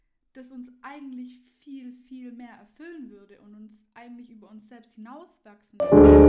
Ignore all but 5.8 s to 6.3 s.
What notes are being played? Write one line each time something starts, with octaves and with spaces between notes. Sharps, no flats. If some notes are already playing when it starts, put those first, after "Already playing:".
Already playing: D5
D2 D3 G#3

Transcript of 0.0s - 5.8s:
das uns eigentlich viel, viel mehr erfüllen würde und uns eigentlich über uns selbst hinauswachsen